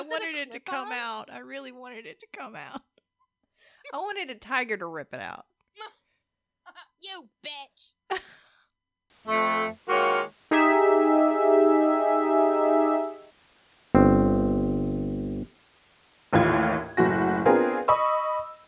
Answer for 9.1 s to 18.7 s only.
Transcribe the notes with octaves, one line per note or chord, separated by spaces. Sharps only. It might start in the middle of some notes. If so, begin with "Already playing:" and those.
F2 A3
D#3 G#3 A#3 F4 F#4 C#5
D#4 G4 G#4 E5
G1 C4
A1 D#2 A2 F4 G#6
F#1 A2 F#4 A#6
B3 C4 D4 F4 G#4 A#4
D#5 B5 C#6 D#6 E6